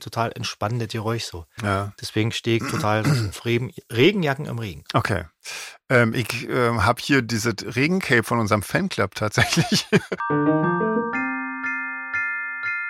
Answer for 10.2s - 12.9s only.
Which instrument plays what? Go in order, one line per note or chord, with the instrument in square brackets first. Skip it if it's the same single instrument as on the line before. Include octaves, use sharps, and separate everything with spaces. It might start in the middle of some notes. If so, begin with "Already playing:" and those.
Already playing: [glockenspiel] A#5 D6 G6
[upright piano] D3
D#3
[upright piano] F3 [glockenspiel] A#5 D6 G6
[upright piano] A3
A#3
[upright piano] C4 [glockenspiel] F6 A6 C7 D#7
[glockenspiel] F6 A6 C7 D#7
F6 A6 C7 D#7
F6 A6 C7 D#7